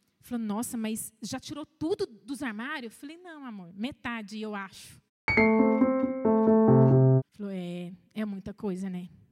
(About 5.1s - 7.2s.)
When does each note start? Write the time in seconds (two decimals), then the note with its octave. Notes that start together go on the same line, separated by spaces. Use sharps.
5.28 C#7
5.37 A3 C7
5.59 C4
5.81 C4
6.03 C4
6.25 A3
6.47 A3
6.68 C3
6.91 C3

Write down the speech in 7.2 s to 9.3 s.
Falou, é, é muita coisa, né?